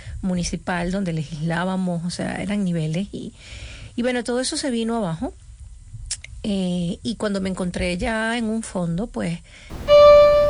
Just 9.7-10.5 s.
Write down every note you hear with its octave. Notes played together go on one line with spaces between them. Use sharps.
D5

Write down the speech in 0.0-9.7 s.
municipal donde legislábamos, o sea, eran niveles y, y bueno, todo eso se vino abajo. Eh, y cuando me encontré ya en un fondo, pues